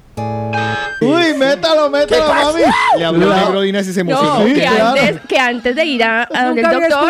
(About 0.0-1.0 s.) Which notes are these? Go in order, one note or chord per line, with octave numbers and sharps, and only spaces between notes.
A2 G#4 D5
A4 G#5 G6